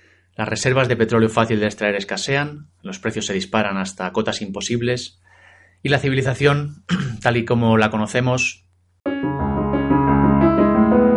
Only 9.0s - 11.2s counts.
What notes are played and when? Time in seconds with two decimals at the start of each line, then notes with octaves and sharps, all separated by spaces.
9.06 C#4
9.23 C#3
9.39 C#2
9.57 G#3
9.73 C#4
9.90 C#3
10.07 C#2
10.24 G#3
10.41 E4
10.58 G#3
10.75 A2
10.91 B3